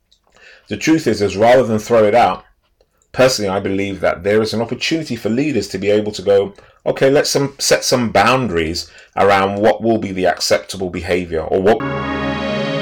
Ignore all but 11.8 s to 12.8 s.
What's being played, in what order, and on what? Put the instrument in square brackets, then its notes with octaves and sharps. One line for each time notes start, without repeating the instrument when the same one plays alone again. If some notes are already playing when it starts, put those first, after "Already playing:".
Already playing: [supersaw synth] D#2 C#3 G#3 C#4 C#5
D#5